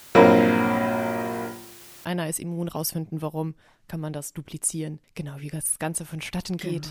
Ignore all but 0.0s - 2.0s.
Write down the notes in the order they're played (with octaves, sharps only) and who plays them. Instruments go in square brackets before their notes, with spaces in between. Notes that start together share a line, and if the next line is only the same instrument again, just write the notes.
[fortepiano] A#1 G2 F#3 A#3 C4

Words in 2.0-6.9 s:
Einer ist immun, rausfinden, warum, kann man das duplizieren. Genau, wie das Ganze vonstatten geht.